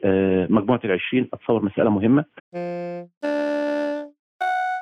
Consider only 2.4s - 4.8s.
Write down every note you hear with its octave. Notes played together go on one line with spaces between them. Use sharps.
F3
D4
F#5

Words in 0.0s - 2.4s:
آه، مجموعة العشرين أتصور مسألة مهمة،